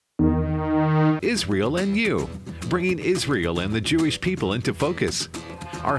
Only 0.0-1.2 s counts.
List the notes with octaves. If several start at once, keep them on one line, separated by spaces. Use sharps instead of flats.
E2 D#3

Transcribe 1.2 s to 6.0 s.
Israel and You, bringing Israel and the Jewish people into focus. Our